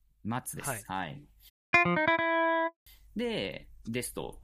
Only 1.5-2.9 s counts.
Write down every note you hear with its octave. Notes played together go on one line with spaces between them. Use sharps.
F4
F3
D#4
E4
E4